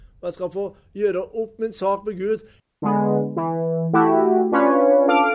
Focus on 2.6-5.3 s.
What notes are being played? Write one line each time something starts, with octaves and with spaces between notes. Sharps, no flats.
D3 G#3 B3
E3
A3 E4 F#4 G4
C#4 D4 F4 B4 C#5
A4 F5 D6 F6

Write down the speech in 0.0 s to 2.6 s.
Og jeg skal få gjøre opp min sak med Gud